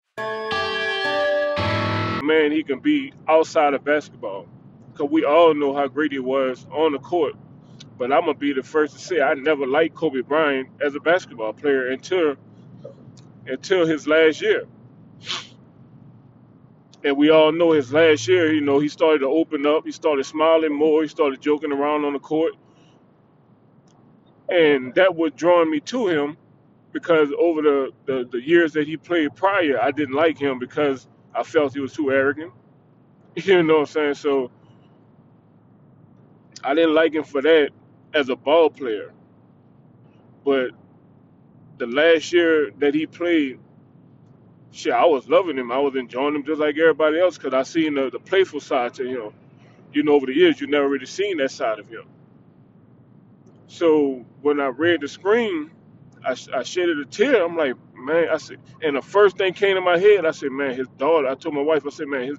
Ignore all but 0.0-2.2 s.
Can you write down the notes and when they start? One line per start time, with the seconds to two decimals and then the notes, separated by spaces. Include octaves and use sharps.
0.18 A3 G#6
0.52 G4 G#5
1.05 D4
1.57 G#2 B2 E3 A5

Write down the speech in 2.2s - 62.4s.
man he can be outside of basketball. Because we all know how great he was on the court. But I'm gonna be the first to say I never liked Kobe Bryant as a basketball player until until his last year. And we all know his last year, you know, he started to open up, he started smiling more, he started joking around on the court. And that was drawing me to him because over the, the, the years that he played prior, I didn't like him because I felt he was too arrogant. You know what I'm saying? So I didn't like him for that as a ball player. But the last year that he played, shit, I was loving him. I was enjoying him just like everybody else because I seen the, the playful side to him. You know, over the years, you never really seen that side of him. So when I read the screen, I, I shedded a tear. I'm like, man, I said, and the first thing came to my head, I said, man, his daughter. I told my wife, I said, man, his